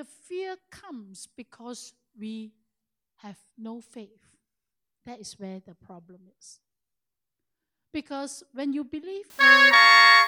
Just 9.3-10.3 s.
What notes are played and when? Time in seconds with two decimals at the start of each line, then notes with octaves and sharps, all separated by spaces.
9.40 C4 C#5
9.72 G#4 F5 A5 A#5 C#6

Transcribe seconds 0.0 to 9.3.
the fear comes because we have no faith, that is where the problem is. Because when you believe